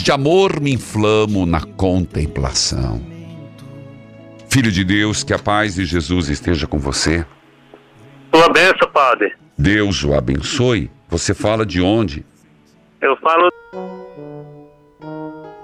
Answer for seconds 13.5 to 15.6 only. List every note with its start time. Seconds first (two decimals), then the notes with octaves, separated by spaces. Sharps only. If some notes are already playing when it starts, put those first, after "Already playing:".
Already playing: A#4
13.73 F#3 B4
14.16 D3
15.01 D#3 A#4
15.44 G#4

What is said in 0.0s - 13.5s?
de amor me inflamo na contemplação. Filho de Deus, que a paz de Jesus esteja com você. Tua benção, padre. Deus o abençoe. Você fala de onde? Eu falo